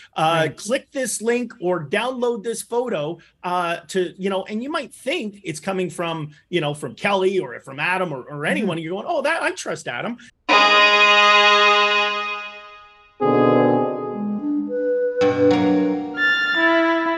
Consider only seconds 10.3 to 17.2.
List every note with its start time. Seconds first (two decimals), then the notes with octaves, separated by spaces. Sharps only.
10.49 G#3 G#4
13.22 B2 D3 D#3 C4 G#4
14.12 G#3
14.41 D4
14.68 B4
15.21 G2 B2
15.51 F#3 A#3
16.16 F6 A6
16.57 E4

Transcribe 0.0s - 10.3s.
Uh, right. Click this link or download this photo uh, to, you know, and you might think it's coming from, you know, from Kelly or from Adam or, or anyone. Mm-hmm. You're going, oh, that I trust Adam.